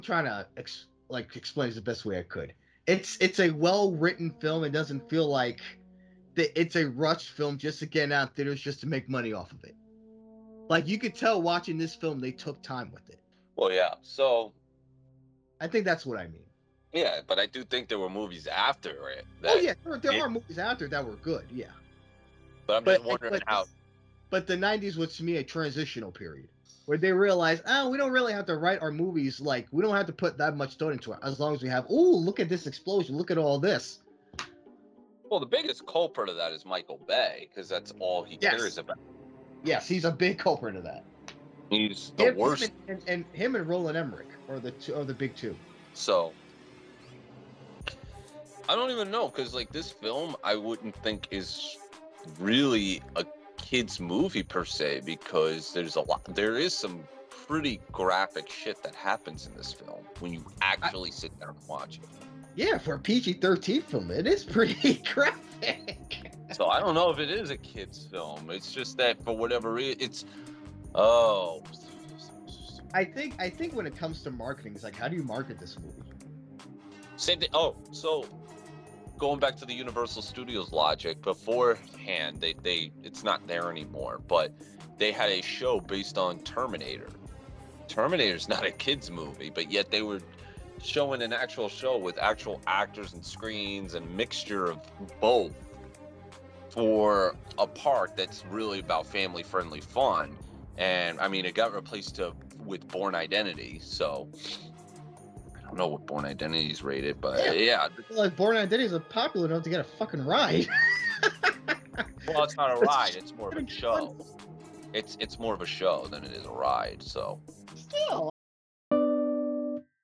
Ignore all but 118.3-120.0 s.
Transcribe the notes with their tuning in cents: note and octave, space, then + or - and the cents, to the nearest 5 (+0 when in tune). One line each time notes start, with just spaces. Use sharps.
B3 +35 D4 +35 D5 +0